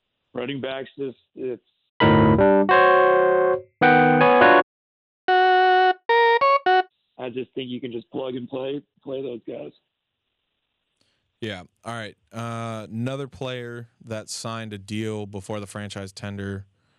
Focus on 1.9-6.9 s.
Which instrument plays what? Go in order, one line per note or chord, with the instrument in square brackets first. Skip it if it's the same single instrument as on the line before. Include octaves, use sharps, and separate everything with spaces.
[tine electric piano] G1 D2 A2 D#4 A#4 B5
G3 D4
F#4 C5 C#5
D#3 B3 F#5 G5
B3 C#5 G#5
D4 F4 F#4 B4 C#5
[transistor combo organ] F#4
A#4
C#5
F#4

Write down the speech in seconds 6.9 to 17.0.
I just think you can just plug and play play those guys. Yeah. All right. Uh, another player that signed a deal before the franchise tender